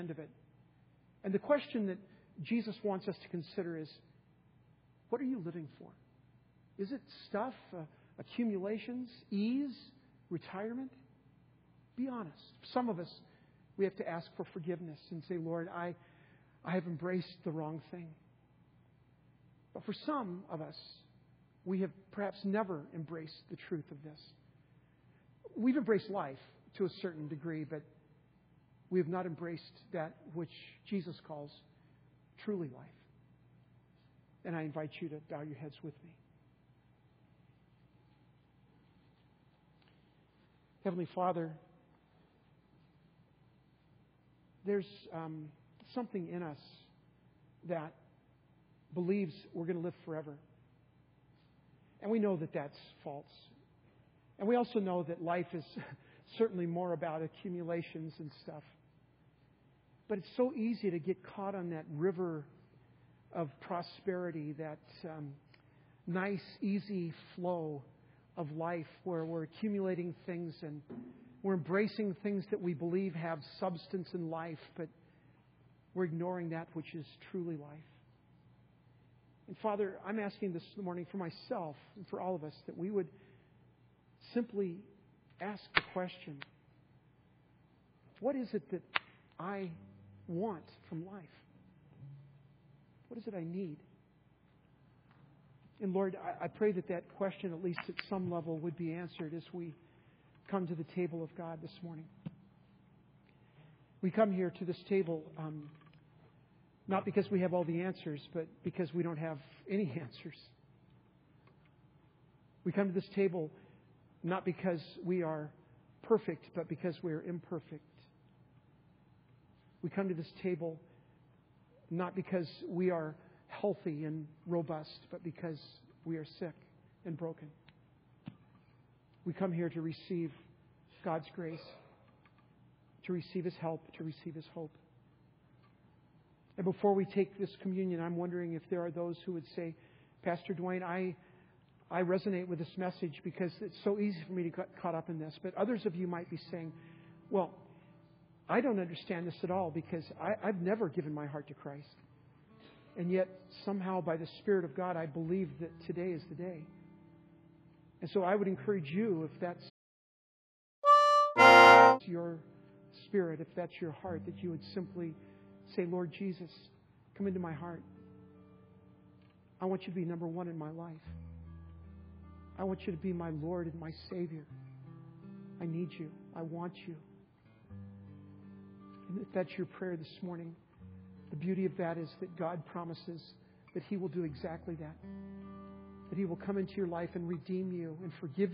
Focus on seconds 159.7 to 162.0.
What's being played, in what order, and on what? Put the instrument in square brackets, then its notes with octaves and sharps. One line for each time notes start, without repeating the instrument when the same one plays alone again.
[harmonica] D5
[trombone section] A#2 [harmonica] C4 [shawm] F4 [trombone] A#4